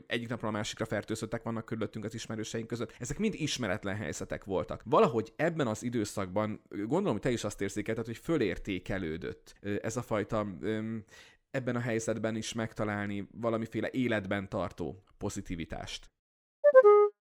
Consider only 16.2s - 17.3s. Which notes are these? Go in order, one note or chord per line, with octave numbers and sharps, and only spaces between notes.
D5
C5
G#4